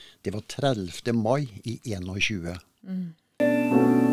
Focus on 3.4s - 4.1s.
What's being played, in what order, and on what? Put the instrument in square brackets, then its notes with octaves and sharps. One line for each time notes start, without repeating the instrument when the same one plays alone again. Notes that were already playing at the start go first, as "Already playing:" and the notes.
Already playing: [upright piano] B2 A3 C#4 [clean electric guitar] D4
[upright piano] B2 A3 C#4 F#4